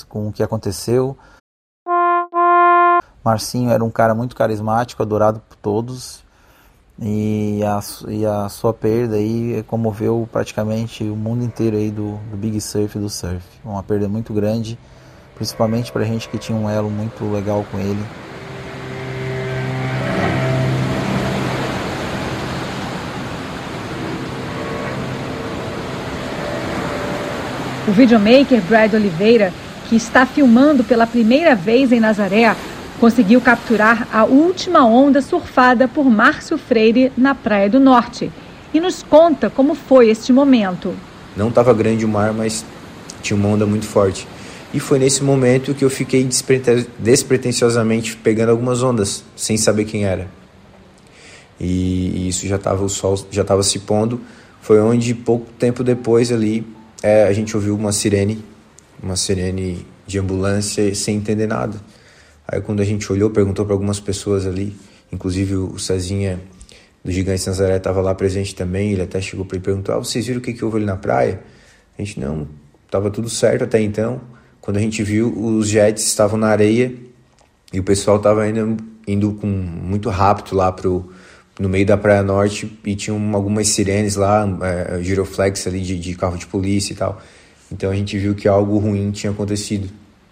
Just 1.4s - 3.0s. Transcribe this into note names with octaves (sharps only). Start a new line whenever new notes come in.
F4
F4